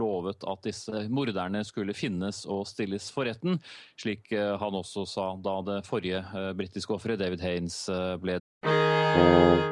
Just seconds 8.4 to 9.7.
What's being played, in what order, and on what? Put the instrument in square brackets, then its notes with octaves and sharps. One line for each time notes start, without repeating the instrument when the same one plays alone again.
[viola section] D#3 G#4
[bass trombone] F2